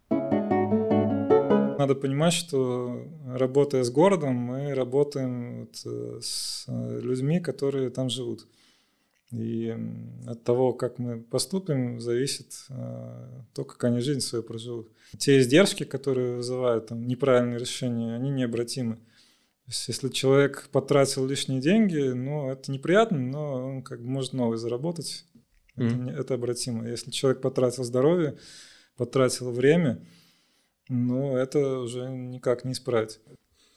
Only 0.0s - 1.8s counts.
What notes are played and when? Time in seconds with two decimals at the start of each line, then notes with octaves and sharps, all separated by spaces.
0.11 C#3 C#4 E4
0.31 G#3 D4 F#4
0.51 G#2 D4 F#4
0.71 A3
0.90 G#2 D4 F#4
1.10 C#4
1.30 C#3 F#4 A4
1.50 G#3 G#4 B4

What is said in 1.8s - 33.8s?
надо понимать, что работая с городом, мы работаем вот э, с э, людьми, которые там живут. И от того, как мы поступим, зависит а, то, как они жизнь свою проживут. Те издержки, которые вызывают там, неправильные решения, они необратимы. То есть, если человек потратил лишние деньги, ну, это неприятно, но он как бы может новый заработать. Mm-hmm. Это, это обратимо. Если человек потратил здоровье, потратил время, ну, это уже никак не исправить.